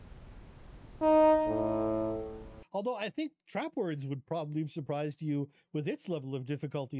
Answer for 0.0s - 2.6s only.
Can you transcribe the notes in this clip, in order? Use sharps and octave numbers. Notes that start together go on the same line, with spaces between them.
D#4
A2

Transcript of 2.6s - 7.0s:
Although I think trap words would probably have surprised you with its level of difficulty